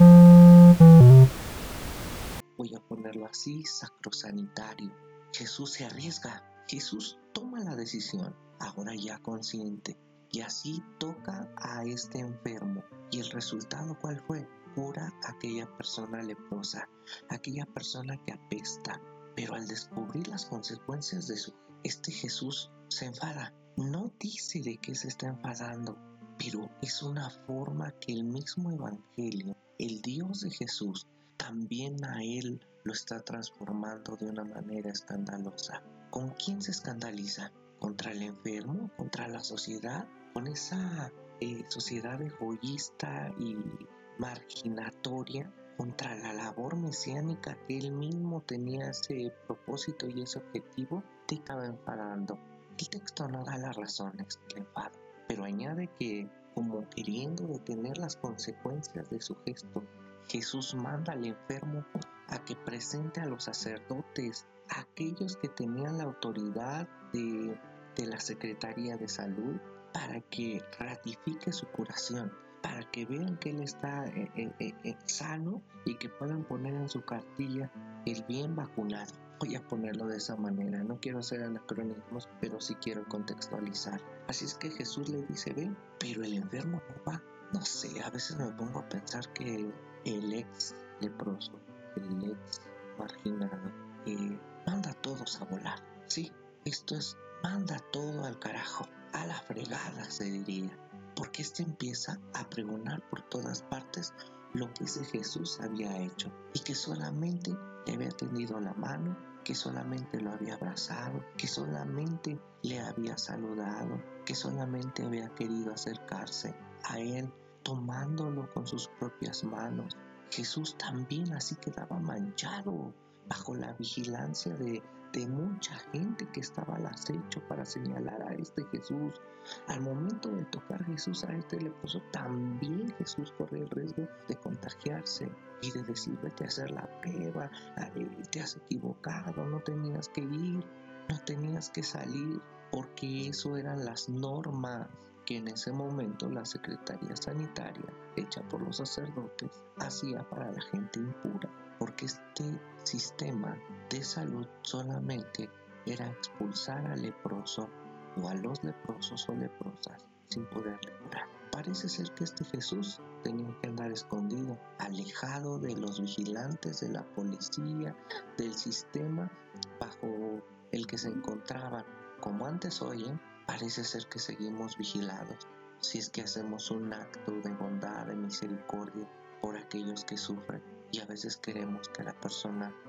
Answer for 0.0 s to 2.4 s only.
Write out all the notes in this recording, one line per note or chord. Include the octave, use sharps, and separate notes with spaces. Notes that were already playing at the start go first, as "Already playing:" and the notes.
Already playing: F3
E3
B2
C3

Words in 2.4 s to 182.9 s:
voy a ponerlo así, sacrosanitario. Jesús se arriesga, Jesús toma la decisión, ahora ya consciente, y así toca a este enfermo. ¿Y el resultado cuál fue? Cura a aquella persona leprosa, aquella persona que apesta. Pero al descubrir las consecuencias de su, este Jesús se enfada. No dice de qué se está enfadando, pero es una forma que el mismo Evangelio, el Dios de Jesús, también a él lo está transformando de una manera escandalosa. ¿Con quién se escandaliza? ¿Contra el enfermo? ¿Contra la sociedad? con esa eh, sociedad egoísta y marginatoria contra la labor mesiánica que él mismo tenía ese propósito y ese objetivo, te estaba enfadando. El texto no da las razones del enfado, pero añade que, como queriendo detener las consecuencias de su gesto, Jesús manda al enfermo a que presente a los sacerdotes, aquellos que tenían la autoridad de, de la Secretaría de Salud, para que ratifique su curación, para que vean que él está eh, eh, eh, sano y que puedan poner en su cartilla el bien vacunado. Voy a ponerlo de esa manera, no quiero hacer anacronismos, pero sí quiero contextualizar. Así es que Jesús le dice, ven, pero el enfermo no va. No sé, a veces me pongo a pensar que el ex leproso, el ex marginado, manda a todos a volar. Sí, esto es, manda todo al carajo, a la fregada se diría porque éste empieza a pregonar por todas partes lo que ese Jesús había hecho y que solamente le había tendido la mano, que solamente lo había abrazado, que solamente le había saludado, que solamente había querido acercarse a él tomándolo con sus propias manos. Jesús también así quedaba manchado bajo la vigilancia de, mucha gente que estaba al acecho para señalar a este Jesús. Al momento de tocar Jesús a este leproso, también Jesús corre el riesgo de contagiarse y de decir, vete a hacer la prueba, te has equivocado, no tenías que ir, no tenías que salir, porque eso eran las normas que en ese momento la Secretaría Sanitaria, hecha por los sacerdotes, hacía para la gente impura porque este sistema de salud solamente era expulsar al leproso o a los leprosos o leprosas sin poderle curar. Parece ser que este Jesús tenía que andar escondido, alejado de los vigilantes, de la policía, del sistema bajo el que se encontraban. Como antes oyen, parece ser que seguimos vigilados. Si es que hacemos un acto de bondad, de misericordia por aquellos que sufren y a veces queremos que la persona